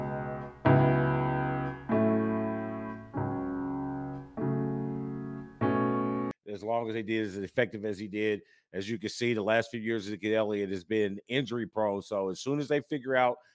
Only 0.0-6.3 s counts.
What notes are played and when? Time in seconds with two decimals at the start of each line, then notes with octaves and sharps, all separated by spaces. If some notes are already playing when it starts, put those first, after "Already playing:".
Already playing: C#2 B2 G#3
0.65 C#2 C#3 F#3 B3 E4
1.89 A2 F#3 A3 C#4 E4
3.14 C#2 C#3 F#3 C#4
4.37 C#3 F#3 A3
5.61 B2 A3 C#4